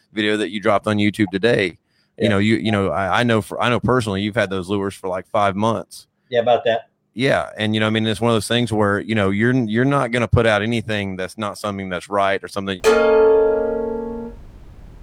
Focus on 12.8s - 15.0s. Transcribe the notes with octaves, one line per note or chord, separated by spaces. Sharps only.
A#3 C#4 A4 D#5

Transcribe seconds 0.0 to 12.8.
video that you dropped on YouTube today, Yeah. you know, you you know, I, I know for I know personally, you've had those lures for like five months. yeah, about that. Yeah, and you know, I mean, it's one of those things where you know you're you're not going to put out anything that's not something that's right or something that